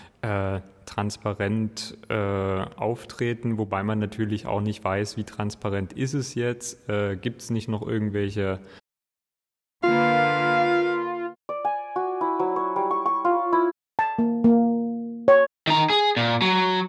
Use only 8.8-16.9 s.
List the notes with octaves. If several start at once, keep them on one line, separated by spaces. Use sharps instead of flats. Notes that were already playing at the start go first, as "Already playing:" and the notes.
D3 A#3 F4 B4 F5
D5
G#5
F#4
E4
F#3
C#5
G3
C#6
C#6
F4
E4
A5
A#3
A#3
C#5
D#3 A#5
G#4
A#2
F#3